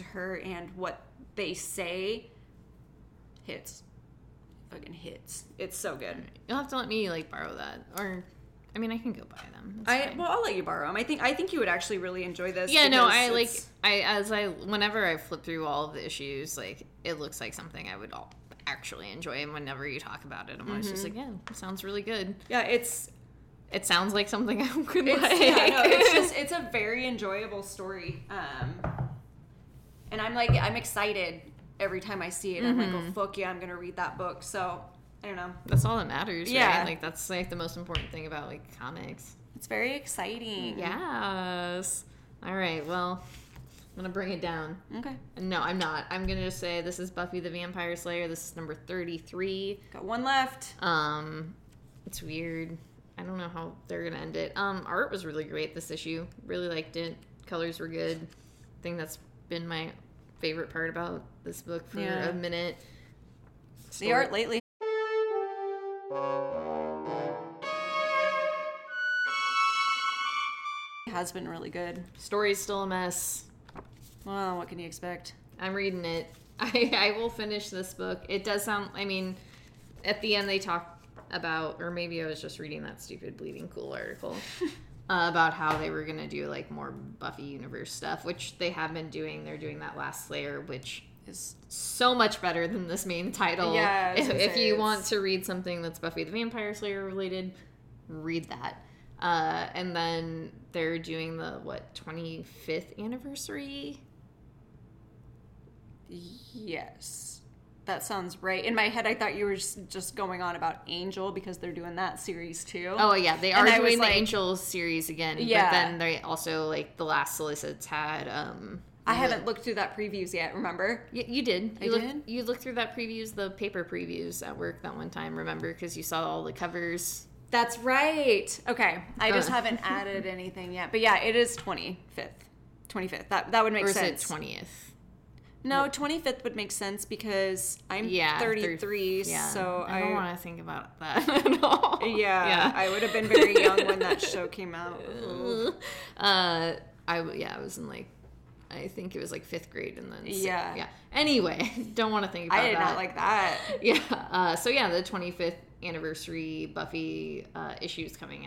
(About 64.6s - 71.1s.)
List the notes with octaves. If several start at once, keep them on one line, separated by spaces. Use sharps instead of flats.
A4
G4
C#3 C5 C#5
D#2
A#2 D3 E3
C#5 D#5
F#6
C#6 E6 F#6
D6
D6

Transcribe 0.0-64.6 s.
her and what they say hits fucking hits it's so good You'll have to let me like borrow that, or I mean, I can go buy them. It's i fine. well i'll let you borrow them i think i think you would actually really enjoy this yeah, no, I like I as I whenever I flip through all of the issues, like it looks like something I would all actually enjoy. And whenever you talk about it, I'm always just like, Mm-hmm. yeah, it sounds really good. yeah it's It sounds like something I could it's, like. yeah, no, it's just it's a very enjoyable story um and i'm like i'm excited every time i see it i'm like Mm-hmm. oh fuck yeah i'm gonna read that book so i don't know That's all that matters, Yeah. right? Like that's like the most important thing about like comics. it's very exciting Yes. All right. Well, I'm gonna bring it down. okay No, I'm not. I'm gonna just say this is Buffy the Vampire Slayer. This is number 33. got one left Um, it's weird. I don't know how they're gonna end it. Um, art was really great this issue. Really liked it. Colors were good. I think that's been my favorite part about this book for Yeah. a minute. the art lately